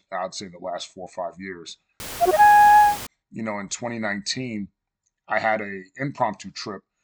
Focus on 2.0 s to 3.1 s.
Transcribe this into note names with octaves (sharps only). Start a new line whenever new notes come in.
F5
F#4
D#5
G#5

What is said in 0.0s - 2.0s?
I'd say the last four or five years.